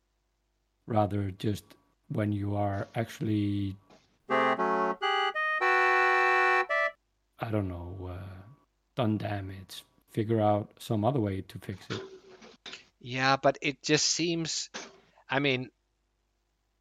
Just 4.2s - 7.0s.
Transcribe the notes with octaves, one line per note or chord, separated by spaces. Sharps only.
C3 A3 C4 G4 G#4
F#3 A3 C#4
G4 G#4 F#6
D#5
F#4 B4 G5 A5 E6
D5 E5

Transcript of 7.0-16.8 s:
I don't know, uh, done damage, figure out some other way to fix it. Yeah, but it just seems. I mean,